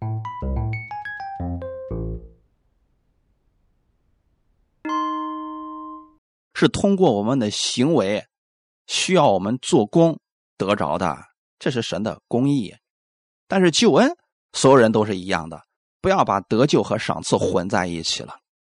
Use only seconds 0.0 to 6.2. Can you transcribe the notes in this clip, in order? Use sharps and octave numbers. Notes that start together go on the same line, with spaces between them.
A2
B5
C2
A2
C#7
G#5
G#6
G5
F2
C5
A1
D#4 C6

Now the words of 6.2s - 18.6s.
是通过我们的行为，需要我们做工得着的，这是神的公义。但是救恩，所有人都是一样的，不要把得救和赏赐混在一起了，